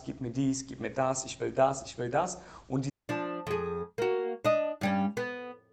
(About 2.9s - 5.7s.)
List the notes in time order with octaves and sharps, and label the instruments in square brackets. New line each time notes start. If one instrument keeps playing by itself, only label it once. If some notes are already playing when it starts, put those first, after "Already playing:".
[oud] F3 D4
F2 G#4
A#3 F#4
D4 D#5
G2 G3 C#4
B3